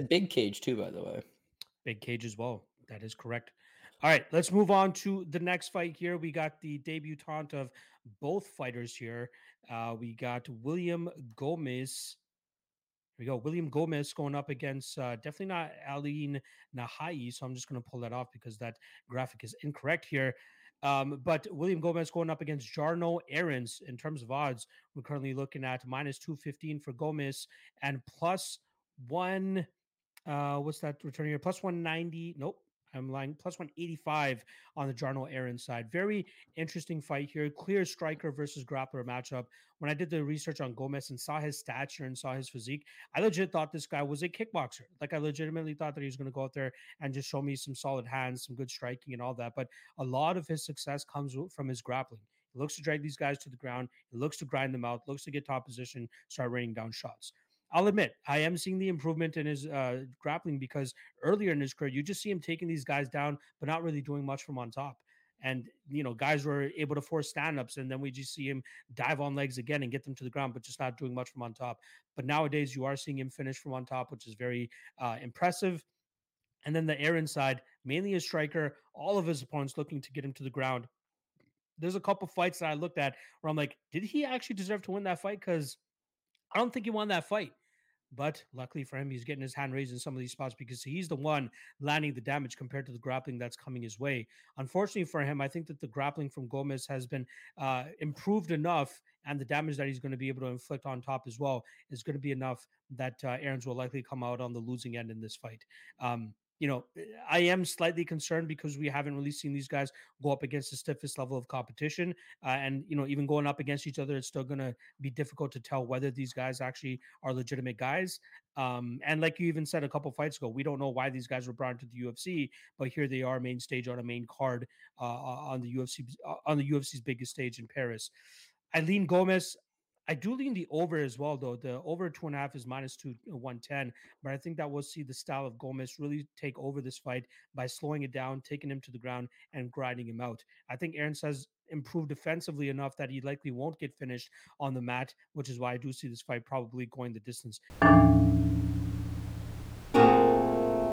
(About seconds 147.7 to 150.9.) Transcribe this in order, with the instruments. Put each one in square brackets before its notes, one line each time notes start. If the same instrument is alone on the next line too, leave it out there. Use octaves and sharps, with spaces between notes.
[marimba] D#2 A2 E3 F3 C#4 D4
[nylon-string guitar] A#2 A3 C4 F#4 G#4 A#4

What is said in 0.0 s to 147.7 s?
It's a big cage, too, by the way. Big cage as well. That is correct. All right, let's move on to the next fight here. We got the debutante of both fighters here. Uh, we got William Gomez we go. William Gomez going up against uh, definitely not Aline Nahai. So I'm just going to pull that off because that graphic is incorrect here. Um, but William Gomez going up against Jarno Errens in terms of odds. We're currently looking at minus 215 for Gomez and plus one. Uh, what's that return here? Plus 190. Nope. I'm lying plus 185 on the Jarno Errens side. Very interesting fight here. Clear striker versus grappler matchup. When I did the research on Gomez and saw his stature and saw his physique, I legit thought this guy was a kickboxer. Like I legitimately thought that he was going to go out there and just show me some solid hands, some good striking, and all that. But a lot of his success comes from his grappling. He looks to drag these guys to the ground. He looks to grind them out. Looks to get top position, start raining down shots. I'll admit, I am seeing the improvement in his uh, grappling because earlier in his career, you just see him taking these guys down, but not really doing much from on top. And, you know, guys were able to force stand ups, and then we just see him dive on legs again and get them to the ground, but just not doing much from on top. But nowadays, you are seeing him finish from on top, which is very uh, impressive. And then the air inside, mainly a striker, all of his opponents looking to get him to the ground. There's a couple fights that I looked at where I'm like, did he actually deserve to win that fight? Because I don't think he won that fight. But luckily for him, he's getting his hand raised in some of these spots because he's the one landing the damage compared to the grappling that's coming his way. Unfortunately for him, I think that the grappling from Gomez has been uh, improved enough, and the damage that he's going to be able to inflict on top as well is going to be enough that uh, Errens will likely come out on the losing end in this fight. Um, you know, I am slightly concerned because we haven't really seen these guys go up against the stiffest level of competition. Uh, and, you know, even going up against each other, it's still going to be difficult to tell whether these guys actually are legitimate guys. Um, and like you even said a couple fights ago, we don't know why these guys were brought into the UFC, but here they are, main stage on a main card uh, on the UFC on the UFC's biggest stage in Paris. Eileen Gomez, I do lean the over as well, though. The over two and a half is minus two uh, one ten, but I think that we'll see the style of Gomez really take over this fight by slowing it down, taking him to the ground, and grinding him out. I think Aaron says improved defensively enough that he likely won't get finished on the mat, which is why I do see this fight probably going the distance.